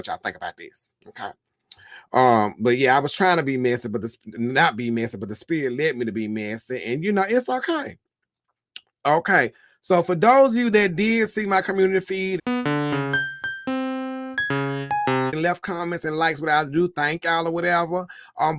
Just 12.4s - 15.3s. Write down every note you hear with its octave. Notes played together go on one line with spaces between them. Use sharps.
B3
D3
C#3
G6
G6
C4
G#6
C#3
G#5
C3